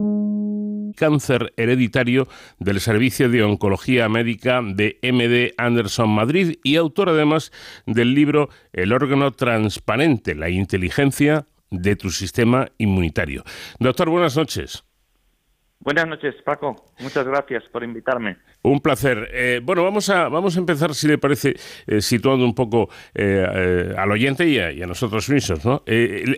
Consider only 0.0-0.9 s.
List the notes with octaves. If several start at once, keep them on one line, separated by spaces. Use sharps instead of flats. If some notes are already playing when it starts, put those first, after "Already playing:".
Already playing: G#3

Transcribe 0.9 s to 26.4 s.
cáncer hereditario del Servicio de Oncología Médica de MD Anderson Madrid y autor además del libro El órgano transparente, la inteligencia de tu sistema inmunitario. Doctor, buenas noches. Buenas noches, Paco. Muchas gracias por invitarme. Un placer. Eh, bueno, vamos a, vamos a empezar, si le parece, eh, situando un poco eh, al oyente y a, nosotros mismos. ¿no? El,